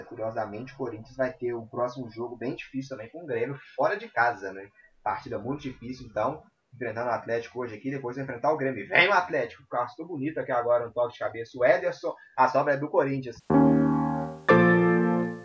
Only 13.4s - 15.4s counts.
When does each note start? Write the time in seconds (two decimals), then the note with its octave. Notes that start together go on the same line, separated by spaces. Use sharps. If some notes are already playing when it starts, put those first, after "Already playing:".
13.50 D#2 C#4
14.49 A#2 F3 A4 C5 D6 A6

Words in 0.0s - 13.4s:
Curiosamente, o Corinthians vai ter um próximo jogo bem difícil também com o Grêmio fora de casa, né? Partida muito difícil, então enfrentando o Atlético hoje aqui, depois de enfrentar o Grêmio. Vem o Atlético, castou bonito aqui agora no toque de cabeça. O Ederson, a sobra é do Corinthians.